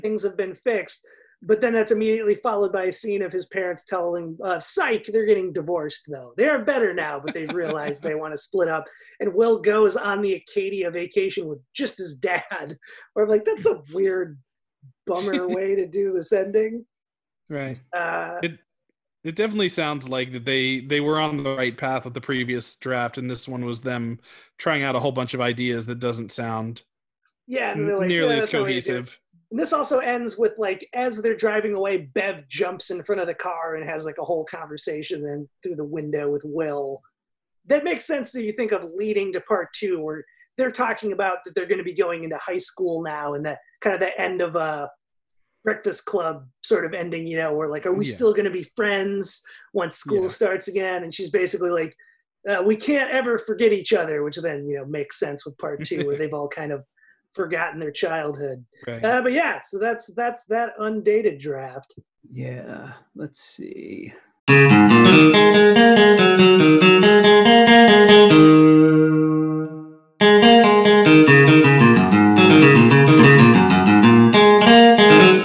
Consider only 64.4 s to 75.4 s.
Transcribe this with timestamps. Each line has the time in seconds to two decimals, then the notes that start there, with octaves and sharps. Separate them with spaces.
64.49 C#3
64.70 G#2
64.90 A#2
65.05 F#3
65.13 D#3
65.34 G#3
65.54 G#3
65.76 A#3
65.96 G#3
66.19 F#3
66.39 F#3
66.60 D#3
66.82 F#3
67.03 G#3
67.24 G#3
67.45 A#3
67.67 A#3
67.88 G#3
68.09 G#3
68.30 D#3
70.21 G#3
70.42 A#3
70.64 G#3
70.85 G#3
71.06 D#3
71.28 C#3
71.48 D#3
71.64 C#3
71.81 A#2
71.96 F#2
72.12 G#2
72.38 F#3
72.50 D#3
72.62 C#3
72.76 A#2
72.91 C#3
73.08 D#3
73.19 A#2
73.24 C#3
73.39 A#2
73.55 F#2
73.71 F#2
73.87 G#2
74.03 A#2
74.34 G#3
74.61 G#3
74.67 A#3
74.98 G#3
75.10 D#3
75.20 F#3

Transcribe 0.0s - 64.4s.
things have been fixed. But then that's immediately followed by a scene of his parents telling, uh, "Psych, they're getting divorced though. They are better now, but they realize they want to split up." And Will goes on the Acadia vacation with just his dad. I'm like, that's a weird bummer way to do this ending. Right. Uh, It it definitely sounds like that they they were on the right path with the previous draft, and this one was them trying out a whole bunch of ideas that doesn't sound yeah, like, nearly "Yeah, as that's not what you do." cohesive. And this also ends with like as they're driving away, Bev jumps in front of the car and has like a whole conversation then through the window with Will. That makes sense if you think of leading to part two, where they're talking about that they're going to be going into high school now, and that kind of the end of a Breakfast Club sort of ending. You know, where like, are we Yeah. still going to be friends once school Yeah. starts again? And she's basically like, uh, we can't ever forget each other, which then you know makes sense with part two, where they've all kind of forgotten their childhood. Right. Uh, but yeah, so that's that's that undated draft. Yeah. Let's see.